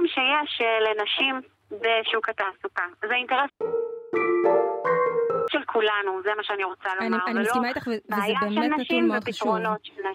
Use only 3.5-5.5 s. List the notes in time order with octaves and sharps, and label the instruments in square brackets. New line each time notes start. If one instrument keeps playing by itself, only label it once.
[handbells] A4 A#4
F4 A4 D6 B6 D7
G4 A4 A#4 D5 F5 A5
B4 C6 C#6 G6 A#6 C7
A#4
G#4 A#4 C5 E6